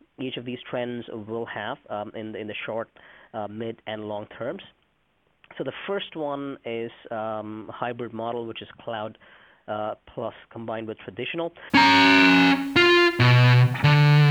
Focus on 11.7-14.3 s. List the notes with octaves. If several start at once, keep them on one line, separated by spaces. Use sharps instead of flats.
C#4 A#5
F4
B2
D3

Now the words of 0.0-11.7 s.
each of these trends will have um, in, the, in the short, uh, mid, and long terms. So the first one is um, hybrid model, which is cloud uh, plus combined with traditional.